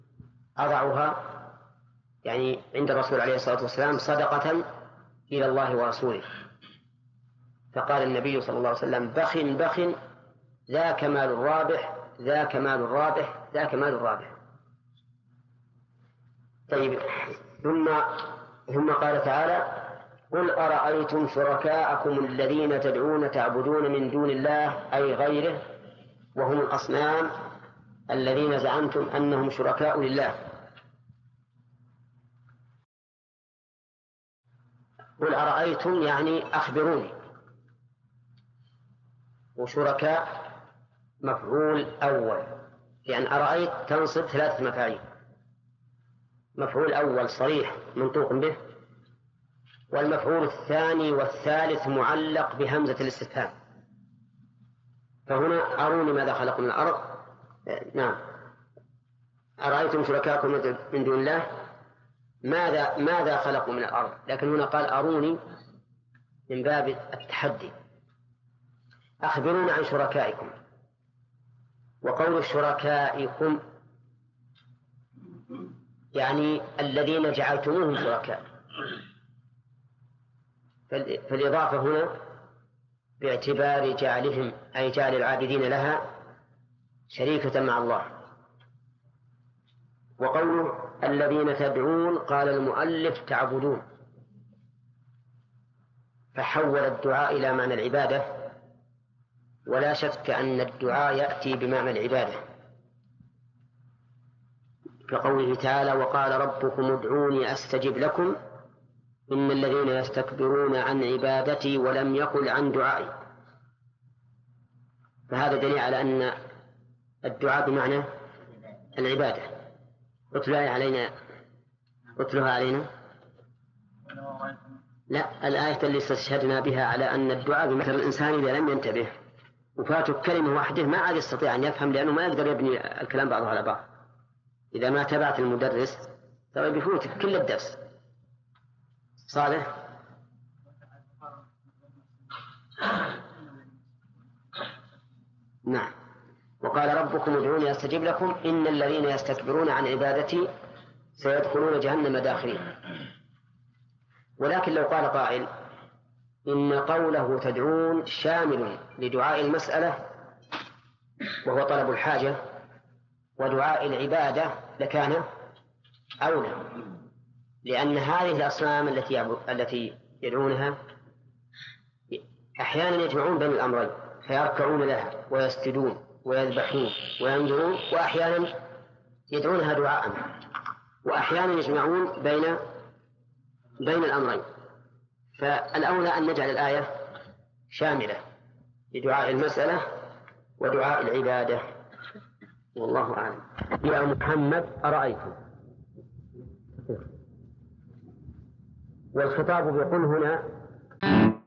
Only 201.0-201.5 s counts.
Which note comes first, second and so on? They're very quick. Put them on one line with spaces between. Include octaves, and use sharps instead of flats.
G3 D3 F#2 A2